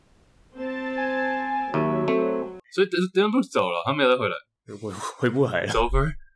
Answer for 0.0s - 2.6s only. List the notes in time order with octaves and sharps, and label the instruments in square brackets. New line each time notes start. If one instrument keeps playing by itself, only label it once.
[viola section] C4 A5
[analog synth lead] G#5
[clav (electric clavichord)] D#2 [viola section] F#3 [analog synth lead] E5
[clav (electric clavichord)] A3 [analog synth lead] C4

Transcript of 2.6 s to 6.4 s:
所以 Dillon Brooks 走了，他没有再回来，回回不来了。It's over。